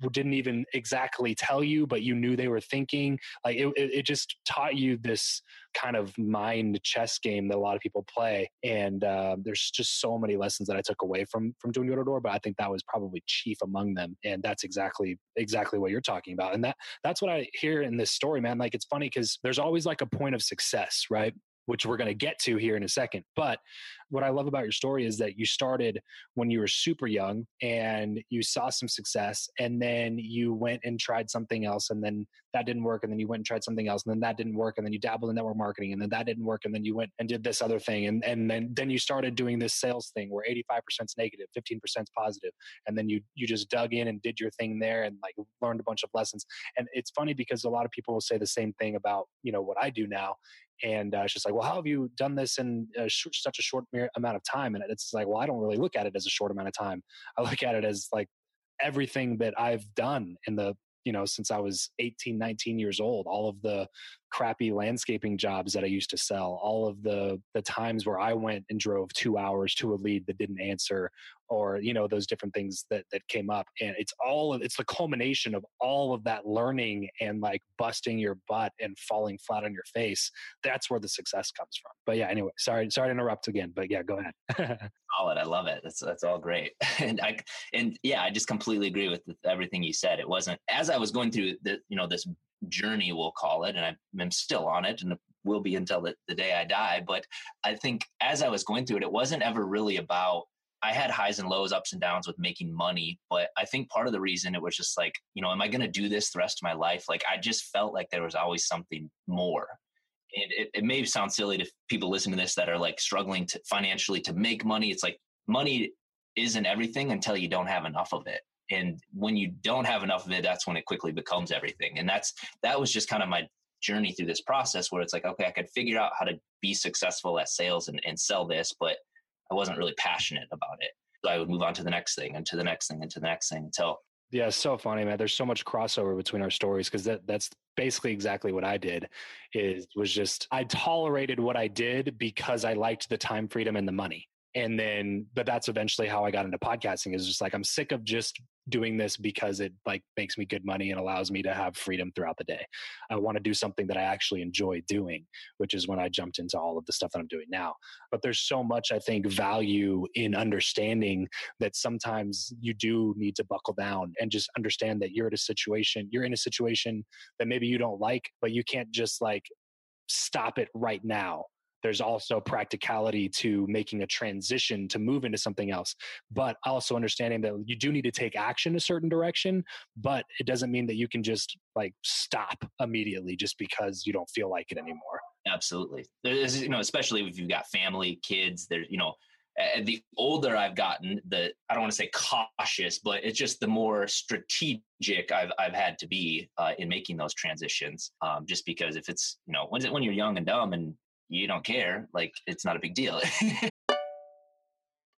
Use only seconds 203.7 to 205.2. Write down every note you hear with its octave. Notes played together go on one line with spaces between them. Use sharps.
D5 F#5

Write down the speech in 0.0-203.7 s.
didn't even exactly tell you, but you knew they were thinking. Like it, it just taught you this kind of mind chess game that a lot of people play. And uh, there's just so many lessons that I took away from from doing door to door, but I think that was probably chief among them. And that's exactly exactly what you're talking about. And that that's what I hear in this story, man. Like it's funny because there's always like a point of success, right? Which we're going to get to here in a second. But what I love about your story is that you started when you were super young and you saw some success and then you went and tried something else and then that didn't work and then you went and tried something else and then that didn't work and then you dabbled in network marketing and then that didn't work and then you went and did this other thing and, and then then you started doing this sales thing where 85% is negative 15% is positive and then you you just dug in and did your thing there and like learned a bunch of lessons and it's funny because a lot of people will say the same thing about you know what I do now and uh, just like well how have you done this in sh- such a short amount of time? And it's like well i don't really look at it as a short amount of time. I look at it as like everything that i've done in the you know since i was 18 19 years old all of the crappy landscaping jobs that i used to sell. All of the the times where i went and drove two hours to a lead that didn't answer or you know those different things that that came up and it's all of it's the culmination of all of that learning and like busting your butt and falling flat on your face. That's where the success comes from. But yeah anyway sorry sorry to interrupt again but yeah go ahead. Solid i love it. That's that's all great. And i and yeah i just completely agree with everything you said. It wasn't as i was going through the you know this journey we'll call it and i'm still on it and will be until the, the day i die but i think as i was going through it it wasn't ever really about I had highs and lows, ups and downs with making money. But I think part of the reason it was just like, you know, am I going to do this the rest of my life? Like, I just felt like there was always something more. And it, it may sound silly to people listening to this that are like struggling to financially to make money. It's like money isn't everything until you don't have enough of it. And when you don't have enough of it, that's when it quickly becomes everything. And that's, that was just kind of my journey through this process where it's like, okay, I could figure out how to be successful at sales and, and sell this, but I wasn't really passionate about it. So I would move on to the next thing and to the next thing and to the next thing until yeah, it's so funny, man. There's so much crossover between our stories because that that's basically exactly what I did. Is was just I tolerated what I did because I liked the time freedom and the money and then but that's eventually how i got into podcasting is just like i'm sick of just doing this because it like makes me good money and allows me to have freedom throughout the day. I want to do something that i actually enjoy doing which is when i jumped into all of the stuff that i'm doing now. But there's so much i think value in understanding that sometimes you do need to buckle down and just understand that you're at a situation you're in a situation that maybe you don't like but you can't just like stop it right now there's also practicality to making a transition to move into something else but also understanding that you do need to take action a certain direction but it doesn't mean that you can just like stop immediately just because you don't feel like it anymore absolutely there's you know especially if you've got family kids there's you know the older I've gotten, the I don't want to say cautious, but it's just the more strategic I've I've had to be uh, in making those transitions. Um, just because if it's you know when when you're young and dumb and you don't care, like it's not a big deal,